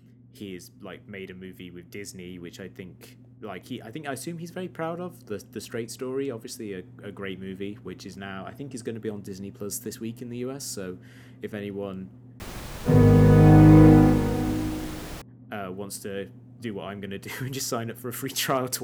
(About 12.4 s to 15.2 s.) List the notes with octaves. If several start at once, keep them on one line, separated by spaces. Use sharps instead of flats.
G#1 D#3 B3